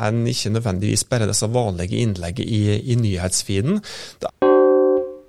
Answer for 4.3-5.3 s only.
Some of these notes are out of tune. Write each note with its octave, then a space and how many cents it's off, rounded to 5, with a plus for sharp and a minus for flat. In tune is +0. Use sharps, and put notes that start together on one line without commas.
D4 +10 F#4 +45 C5 +0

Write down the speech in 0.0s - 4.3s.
enn ikke nødvendigvis bare disse vanlige innleggene i, i nyhetsfeeden. Det